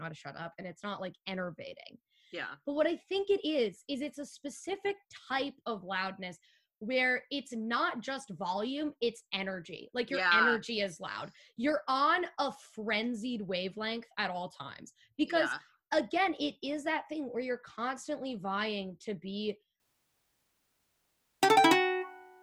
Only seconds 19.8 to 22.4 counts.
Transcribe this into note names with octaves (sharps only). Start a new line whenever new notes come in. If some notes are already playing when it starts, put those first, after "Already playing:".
G4
A4
G5
E4
F#4